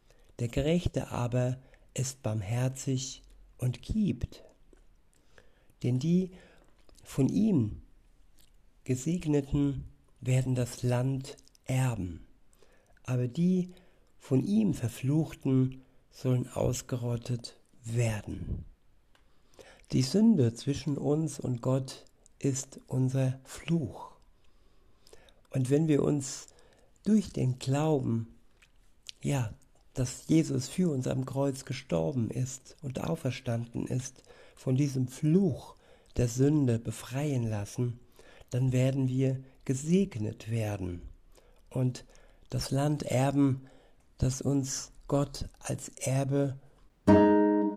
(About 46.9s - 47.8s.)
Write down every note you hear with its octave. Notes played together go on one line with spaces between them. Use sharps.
G#3 D#4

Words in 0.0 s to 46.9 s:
Der Gerechte aber ist barmherzig und gibt. Denn die von ihm Gesegneten werden das Land erben, aber die von ihm Verfluchten sollen ausgerottet werden. Die Sünde zwischen uns und Gott ist unser Fluch. Und wenn wir uns durch den Glauben, ja, dass Jesus für uns am Kreuz gestorben ist und auferstanden ist, von diesem Fluch der Sünde befreien lassen, dann werden wir gesegnet werden und das Land erben, das uns Gott als Erbe